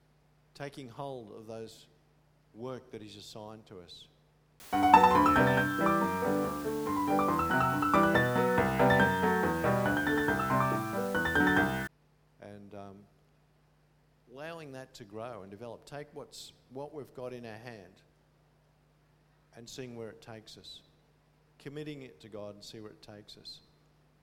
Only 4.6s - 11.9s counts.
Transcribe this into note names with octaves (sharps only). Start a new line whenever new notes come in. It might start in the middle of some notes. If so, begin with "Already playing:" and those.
G2 F#5
F#5
F#3 B3 A5
A5
C6
D2 B5
E6
C3 G3 B3 G6
A6
G2 G6
E3 G3
D6
F#2
D3 G3 B3
D2
D3 A3
G2 C6
B5
D3 G3 B3 G5
D6
E2 C6
E6
C3 F#3 F#6
E6
G2
E6
E3 G3 D6
F#6
B2 A6
F#3 B3
C2
C3 G3 B3
A6
F#2 G6
F#3 A3
E2
B2 G3 B3
D2 F#6
G6
D3 A3 A6
A6
C2 G6
E6
C3 G3 C6
D6
A2
G3 B3
E2 F#6
A6
D3 F#3 G6
A6
C2 G6